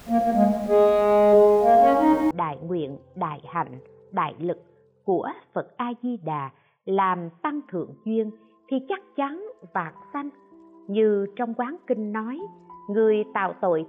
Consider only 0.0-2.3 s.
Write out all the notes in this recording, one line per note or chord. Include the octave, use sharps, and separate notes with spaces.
A#3
A#3
G#3
G#3
A#3
C#4
D#4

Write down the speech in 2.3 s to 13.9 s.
đại nguyện, đại hạnh, đại lực của phật a di đà làm tăng thượng duyên thì chắc chắn vạn sanh. Như trong quán kinh nói, người tạo tội